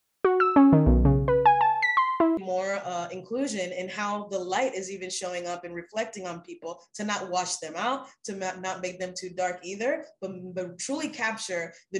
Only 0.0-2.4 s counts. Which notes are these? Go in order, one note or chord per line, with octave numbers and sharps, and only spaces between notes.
F#4
E6
C#4
D#3
B1
C#3
B4
G#5
A5
B6
C6
E4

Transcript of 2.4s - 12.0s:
more uh, inclusion in how the light is even showing up and reflecting on people to not wash them out, to not make them too dark either, but, but truly capture the